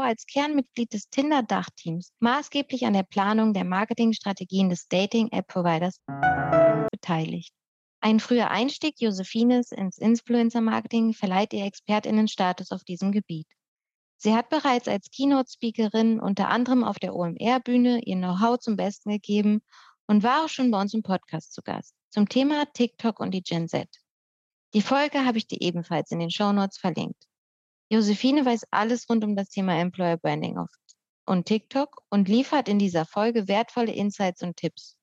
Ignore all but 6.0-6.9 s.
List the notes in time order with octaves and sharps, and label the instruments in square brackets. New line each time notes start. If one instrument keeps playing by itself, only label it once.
[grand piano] C#3
[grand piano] E2 [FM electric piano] F#5
[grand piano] C#3
[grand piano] D#3 [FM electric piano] E5
[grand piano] A3